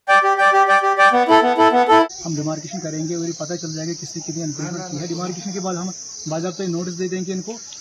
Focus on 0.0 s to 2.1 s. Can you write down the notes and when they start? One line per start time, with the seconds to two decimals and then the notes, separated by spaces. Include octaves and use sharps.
0.08 D5 G5
0.23 G4
0.38 D5 G5
0.53 G4
0.68 D5 G5
0.83 G4
0.98 D5 G5
1.13 B3
1.28 E4 A4
1.43 B3
1.58 E4 A4
1.72 B3
1.88 E4 A4